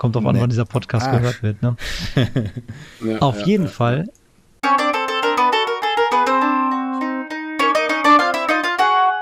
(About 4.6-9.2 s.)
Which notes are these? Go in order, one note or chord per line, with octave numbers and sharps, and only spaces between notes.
C4 C#4 C#5
D4 D5
C4 A4
A4
D4 A#4
B3 B4
F#4 A4
A#4
G#4 A4
A#4
B3 G#4 B4
C4 C5
D4
F#4
D#4
D#4
A#3 C#4 C#5
D#4 D#5
C#4 D#4 D#5
D4 D5
C4 F4 F5
E4 E5
D#4 F4 D#5
F4 F5
F#4 G#4 F#5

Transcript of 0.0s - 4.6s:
Kommt drauf an, wann dieser Podcast Ach. gehört wird. Ne? ja, Auf ja, jeden ja. Fall